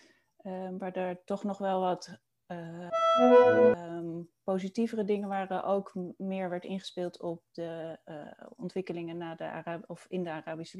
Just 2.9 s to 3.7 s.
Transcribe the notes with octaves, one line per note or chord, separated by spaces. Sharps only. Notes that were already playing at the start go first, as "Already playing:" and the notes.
E5
B3
B4
A2
A3